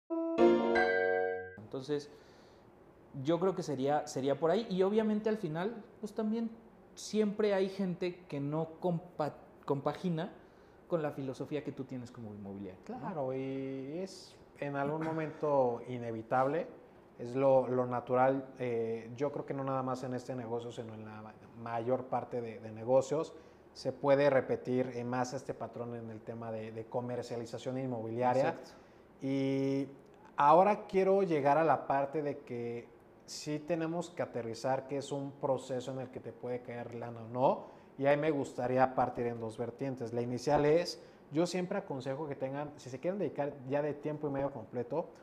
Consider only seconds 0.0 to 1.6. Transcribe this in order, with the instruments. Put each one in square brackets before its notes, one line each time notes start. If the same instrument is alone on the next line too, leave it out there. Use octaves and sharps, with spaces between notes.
[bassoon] E4
[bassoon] F2 [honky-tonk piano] A#3 D4 F4
[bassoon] F#2
[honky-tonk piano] F#5 G6 B6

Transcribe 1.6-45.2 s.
Entonces, yo creo que sería, sería por ahí. Y obviamente al final, pues también siempre hay gente que no compa compagina con la filosofía que tú tienes como inmobiliario. ¿no? Claro, y es en algún momento inevitable, es lo, lo natural. eh, yo creo que no nada más en este negocio, sino en la mayor parte de, de negocios, se puede repetir eh, más este patrón en el tema de, de comercialización inmobiliaria. Exacto. Y ahora quiero llegar a la parte de que sí tenemos que aterrizar que es un proceso en el que te puede caer lana o no. Y ahí me gustaría partir en dos vertientes. La inicial es, yo siempre aconsejo que tengan, si se quieren dedicar ya de tiempo y medio completo,